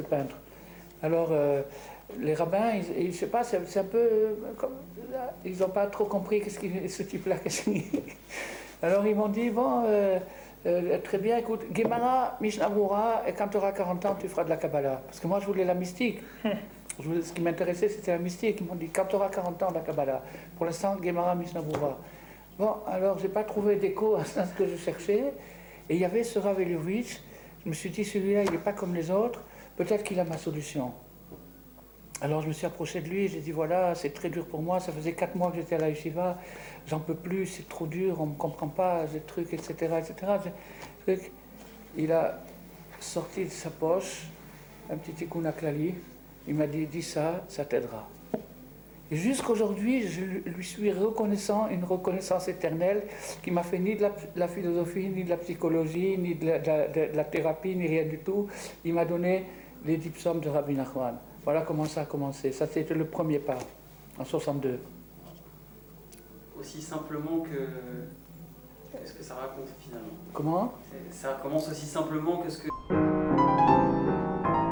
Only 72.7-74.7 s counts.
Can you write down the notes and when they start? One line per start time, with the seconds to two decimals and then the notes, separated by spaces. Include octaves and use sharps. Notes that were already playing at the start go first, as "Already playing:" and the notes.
Already playing: C6
72.90 G#2 D#3 F#3
73.29 D#2 C#3 F3
73.38 B5
73.47 G5
73.58 G#5
73.67 E2 C#3 E3 G3 C4 A5
74.06 D#2 D#3 F#3
74.44 A1 E3 C6
74.54 A#5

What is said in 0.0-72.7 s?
peintre. Alors, euh, les rabbins, ils, ils- je sais pas, c'est un peu euh, comme... là, Ils n'ont pas trop compris qu'est-ce ce type-là, qu'est-ce qu'il... Alors, ils m'ont dit, bon, euh, euh, très bien, écoute, Gemara, Mishnah et quand tu auras 40 ans, tu feras de la Kabbalah. Parce que moi, je voulais la mystique. Je voulais- ce qui m'intéressait, c'était la mystique. Ils m'ont dit, quand tu auras 40 ans, la Kabbalah. Pour l'instant, Gemara, Mishnah. Bon, alors, j'ai pas trouvé d'écho à ce que je cherchais. Et il y avait ce Raveliovitch. Je me suis dit, celui-là, il n'est pas comme les autres. Peut-être qu'il a ma solution. Alors je me suis approché de lui, j'ai dit voilà, c'est très dur pour moi, ça faisait quatre mois que j'étais à la yeshiva, j'en peux plus, c'est trop dur, on ne me comprend pas, j'ai trucs, etc. etc. Truc. Il a sorti de sa poche un petit tikkun aklali, il m'a dit dis ça, ça t'aidera. Jusqu'aujourd'hui, je lui suis reconnaissant une reconnaissance éternelle qui m'a fait ni de la, philosophie, ni de la psychologie, ni de la, de la- de la thérapie, ni rien du tout. Il m'a donné les dipsums de Rabbi Nachman. Voilà comment ça a commencé. Ça, c'était le premier pas, en 62. Aussi simplement que. que ce que ça raconte finalement. Comment? Ça commence aussi simplement que ce que